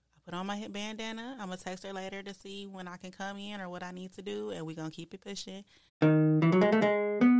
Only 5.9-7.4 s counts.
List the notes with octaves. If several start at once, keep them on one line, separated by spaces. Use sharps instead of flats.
D#3
E3
F#3
G#3
A3
G#3
B3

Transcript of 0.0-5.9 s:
Put on my hip bandana. I'm gonna text her later to see when I can come in or what I need to do, and we're gonna keep it pushing.